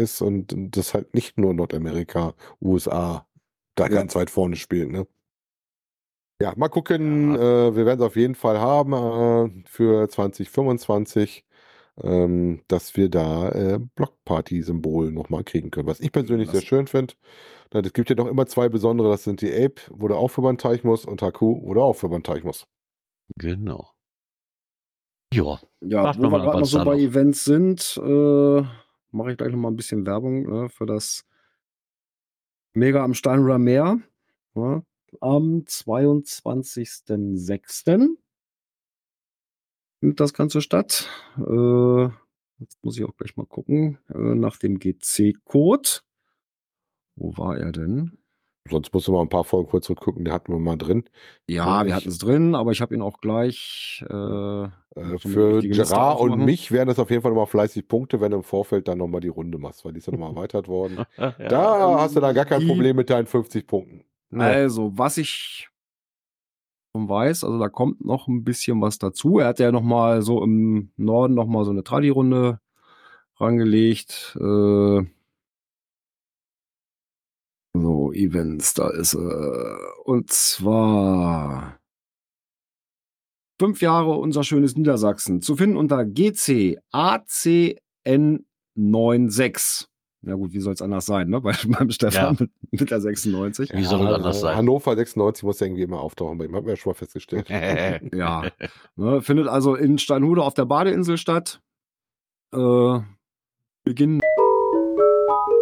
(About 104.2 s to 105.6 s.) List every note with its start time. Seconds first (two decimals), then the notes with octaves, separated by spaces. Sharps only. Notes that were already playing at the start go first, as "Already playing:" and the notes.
104.22 D#5 B6
104.37 G4 A4 B4 A#5 B5
104.73 E4 C#5
104.97 G#4 D5 E6
105.28 G#5 B5 D#6
105.47 G#4 A#4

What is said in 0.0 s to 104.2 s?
ist und das halt nicht nur Nordamerika, USA da Ja. ganz weit vorne spielt, ne? Ja, mal gucken. Äh, wir werden es auf jeden Fall haben äh, für 2025, ähm, dass wir da äh, Blockparty-Symbol nochmal kriegen können. Was ich persönlich sehr schön finde. Es gibt ja noch immer zwei besondere, das sind die Ape, wo du auch für den Teich muss, und Haku, wo du auch für den Teich muss. Genau. Ja, Ja, Warten wo wir gerade noch so bei noch- Events sind, äh, mache ich gleich noch mal ein bisschen Werbung äh, für das Mega am Steinhuder Meer. Ja, am 22.06. findet das Ganze statt. Äh, jetzt muss ich auch gleich mal gucken äh, nach dem GC-Code. Wo war er denn? Sonst musst du mal ein paar Folgen kurz zurückgucken, die hatten wir mal drin. Ja, Ja, wir ich- hatten es drin, aber ich habe ihn auch gleich. Äh, Äh, für Gerard und mich wären das auf jeden Fall nochmal fleißig Punkte, wenn du im Vorfeld dann nochmal die Runde machst, weil die ist ja nochmal erweitert worden. Da ähm, hast du dann gar kein die- Problem mit deinen 50 Punkten. Also, was ich schon weiß, also da kommt noch ein bisschen was dazu. Er hat ja noch mal so im Norden noch mal so eine Tradi-Runde rangelegt. Äh, so, Events, da ist äh, und zwar fünf Jahre unser schönes Niedersachsen zu finden unter GC ACN96. Ja gut, wie soll es anders sein, ne? Bei, beim Stefan mit, mit der 96. Wie soll es anders sein? Hannover 96 muss ja irgendwie immer auftauchen bei ihm, haben wir ja schon mal festgestellt. Ja. Ne, findet also in Steinhude auf der Badeinsel statt. Äh, Beginn